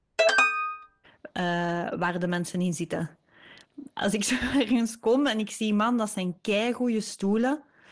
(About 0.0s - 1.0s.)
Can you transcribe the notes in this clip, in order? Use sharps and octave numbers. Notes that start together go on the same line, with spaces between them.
E5
G6
D#6